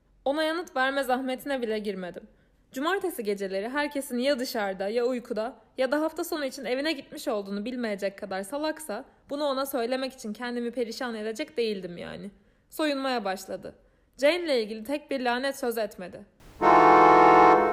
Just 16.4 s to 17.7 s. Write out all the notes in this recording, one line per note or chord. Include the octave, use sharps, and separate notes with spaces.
E3 G#3 D#4 F4 F#4 A4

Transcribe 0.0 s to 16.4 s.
Ona yanıt verme zahmetine bile girmedim. Cumartesi geceleri herkesin ya dışarıda ya uykuda ya da hafta sonu için evine gitmiş olduğunu bilmeyecek kadar salaksa bunu ona söylemek için kendimi perişan edecek değildim yani. Soyunmaya başladı. Jane ile ilgili tek bir lanet söz etmedi.